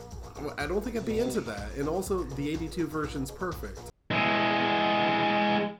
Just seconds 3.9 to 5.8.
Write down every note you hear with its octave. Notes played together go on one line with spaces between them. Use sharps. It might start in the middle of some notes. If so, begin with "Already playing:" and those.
E3 G#3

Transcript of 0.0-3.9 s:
I don't think I'd be into that. And also, the 82 version's perfect.